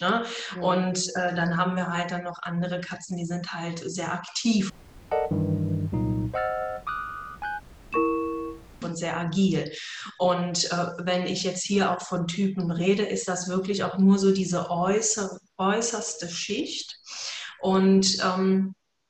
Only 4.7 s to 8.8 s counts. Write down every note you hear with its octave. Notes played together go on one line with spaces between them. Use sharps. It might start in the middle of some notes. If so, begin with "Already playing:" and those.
A4 A#4 D5 D#5 F#5 A5
G2 D#3 E3
C2 A#2 F#3 D#4
C5 D#5 F#5 E6 F6 A6
D6 D#6 F6 F#6
G#5 F#6 G6
E4 A#4 C#6 E7